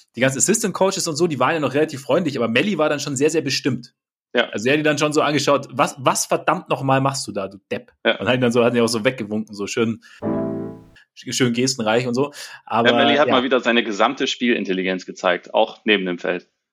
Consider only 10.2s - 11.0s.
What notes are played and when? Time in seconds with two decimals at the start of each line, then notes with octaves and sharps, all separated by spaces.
10.22 A2 E3 G3 C4 E4 D5
10.33 E5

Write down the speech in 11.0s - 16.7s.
schön gestenreich und so. Aber, ja, Melly hat ja. mal wieder seine gesamte Spielintelligenz gezeigt, auch neben dem Feld.